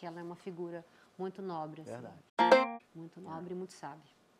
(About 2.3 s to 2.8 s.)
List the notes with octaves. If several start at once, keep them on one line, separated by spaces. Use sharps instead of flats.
F3 A#3
C4 C5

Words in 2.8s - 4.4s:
muito nobre e muito sábia.